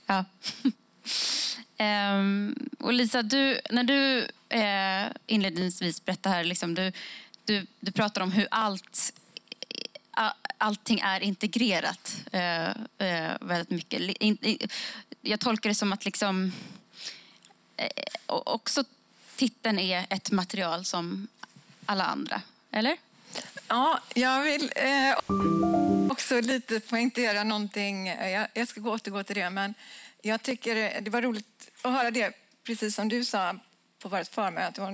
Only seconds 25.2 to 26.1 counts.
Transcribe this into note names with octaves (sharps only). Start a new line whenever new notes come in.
G3 D6
E3 D6
E3 F5
D4 F5
G3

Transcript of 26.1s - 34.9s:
också lite poängtera någonting. Jag, jag ska återgå till det, men jag tycker det var roligt att höra det, precis som du sa på vårt förmöte och